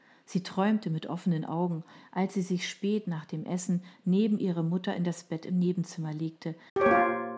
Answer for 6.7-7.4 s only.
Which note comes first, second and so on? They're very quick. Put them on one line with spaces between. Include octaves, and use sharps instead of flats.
G4 C#5 A#3 F4